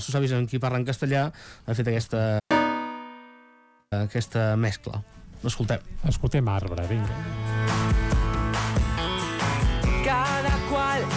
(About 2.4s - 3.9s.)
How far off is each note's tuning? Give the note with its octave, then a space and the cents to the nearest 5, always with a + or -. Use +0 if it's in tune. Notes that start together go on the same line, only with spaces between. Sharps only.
B3 -10 D#4 +0 D5 -15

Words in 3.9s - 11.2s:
aquesta mescla l'escoltem Escoltem Arbre, vinga. Cada cual